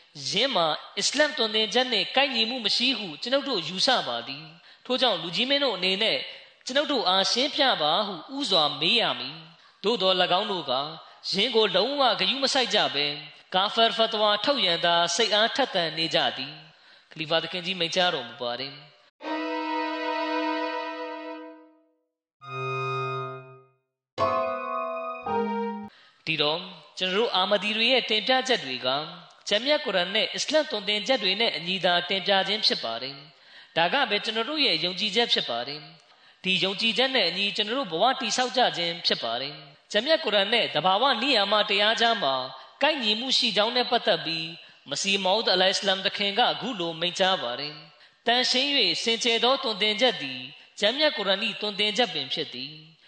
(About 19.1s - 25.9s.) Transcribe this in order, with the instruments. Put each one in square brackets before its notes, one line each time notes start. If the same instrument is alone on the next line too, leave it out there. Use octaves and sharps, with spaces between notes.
[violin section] D#4 B4 E5
[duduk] C3 [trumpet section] C4 F5 D#6
[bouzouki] B3 E5 [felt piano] C5 C6 C#6 [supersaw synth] D#6
[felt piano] G#3 G5 [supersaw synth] A#4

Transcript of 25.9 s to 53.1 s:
ဒီတော့ကျွန်တော်တို့အာမဒီတွေရဲ့တင်ပြချက်တွေကဂျမ်မြတ်ကုရ်အာန်နဲ့အစ္စလာမ်သွန်သင်ချက်တွေနဲ့အညီသာတင်ပြခြင်းဖြစ်ပါတယ်ဒါကပဲကျွန်တော်တို့ရဲ့ယုံကြည်ချက်ဖြစ်ပါတယ်ဒီယုံကြည်ချက်နဲ့အညီကျွန်တော်တို့ဘဝတည်ဆောက်ကြခြင်းဖြစ်ပါတယ်ဂျမ်မြတ်ကုရ်အာန်နဲ့တဘာဝနိယာမတရားကြားမှာကိုက်ညီမှုရှိကြောင်းနဲ့ပတ်သက်ပြီးမစီမောဒ်အလိုင်စလမ်တခင်ကအခုလိုမိန့်ကြားပါတယ်တန်ရှင်း၍စင်ကြယ်သောသွန်သင်ချက်သည်ဂျမ်းမြတ်ကုရ်အာန်၏သွန်သင်ချက်ပင်ဖြစ်သည်